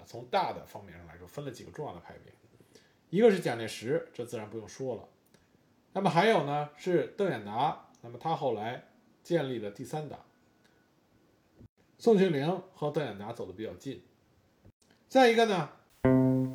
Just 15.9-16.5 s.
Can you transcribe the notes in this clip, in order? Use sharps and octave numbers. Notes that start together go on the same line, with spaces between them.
C3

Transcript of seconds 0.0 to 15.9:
从大的方面上来说，分了几个重要的派别，一个是蒋介石，这自然不用说了。那么还有呢，是邓演达，那么他后来建立了第三党。宋庆龄和邓演达走的比较近。再一个呢，